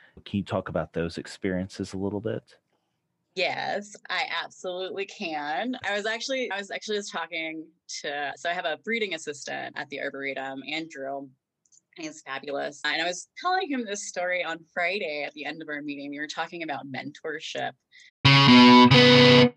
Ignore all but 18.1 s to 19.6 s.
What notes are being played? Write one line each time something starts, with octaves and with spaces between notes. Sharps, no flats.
C#3
B2
C#3 B3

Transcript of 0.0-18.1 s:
Can you talk about those experiences a little bit? Yes, I absolutely can. I was actually I was actually just talking to so I have a breeding assistant at the Arboretum, Andrew. He's fabulous. And I was telling him this story on Friday at the end of our meeting. We were talking about mentorship